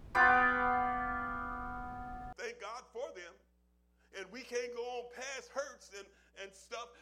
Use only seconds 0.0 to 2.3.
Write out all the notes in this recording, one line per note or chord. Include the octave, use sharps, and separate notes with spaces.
B3 F4 G5 D6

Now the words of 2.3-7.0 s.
Thank God for them. And we can't go on past hurts and, and stuff.